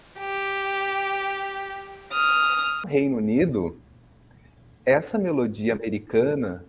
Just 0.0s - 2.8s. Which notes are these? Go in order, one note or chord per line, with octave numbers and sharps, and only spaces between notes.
G4
D#6 F6